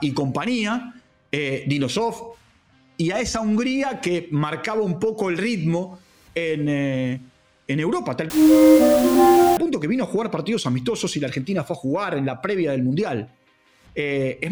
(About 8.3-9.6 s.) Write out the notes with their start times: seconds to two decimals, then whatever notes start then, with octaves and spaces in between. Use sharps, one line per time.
8.34 D#4
8.49 D#4 C5
8.79 B3 D5
9.03 C4 F4
9.17 F4 G5
9.38 F5